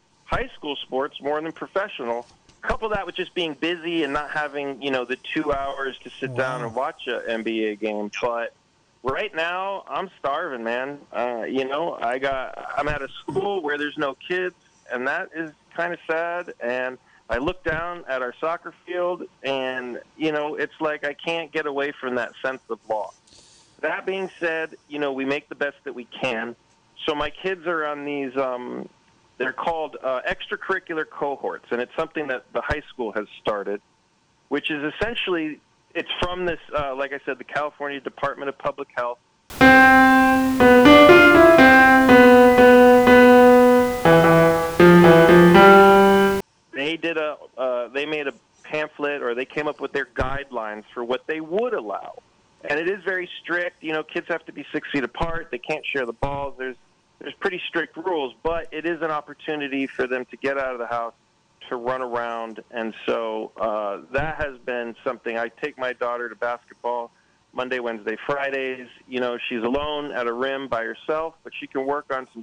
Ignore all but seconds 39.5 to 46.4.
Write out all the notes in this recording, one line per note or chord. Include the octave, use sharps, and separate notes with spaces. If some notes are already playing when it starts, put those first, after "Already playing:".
C4
B3
D4
F4
E4
C4
B3
B3
B3
E3
E3
F3
E3
F3
G3